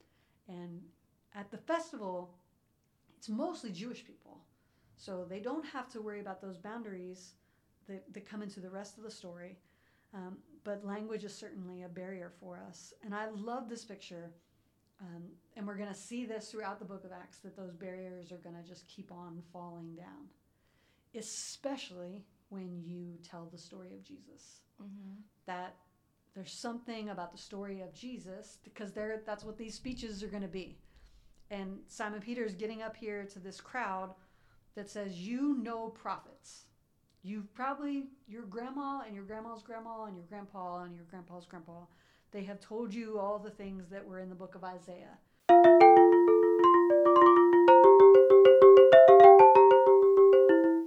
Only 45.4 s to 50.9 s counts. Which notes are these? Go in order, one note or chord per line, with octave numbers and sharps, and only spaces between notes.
F4 F5
F4 E5
A4 G5
F4
F4
A4
F4
F4 C6
F4
D5
F4 D6
C6
F4 D6
F4
F4
C5 A#5
G4
G4
C5
G4
C5
G4
C5
C5 E5
G4 F5
F5
G4 G5
C5 A5
G4 A#5
C5
G4
G4
G4
C5
E4
E4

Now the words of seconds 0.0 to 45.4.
And at the festival, it's mostly Jewish people. So they don't have to worry about those boundaries that, that come into the rest of the story. Um, but language is certainly a barrier for us. And I love this picture. Um, and we're going to see this throughout the book of Acts that those barriers are going to just keep on falling down, especially when you tell the story of Jesus. Mm-hmm. That there's something about the story of Jesus because they're, that's what these speeches are going to be. And Simon Peter is getting up here to this crowd that says, You know prophets. You've probably, your grandma and your grandma's grandma and your grandpa and your grandpa's grandpa, they have told you all the things that were in the book of Isaiah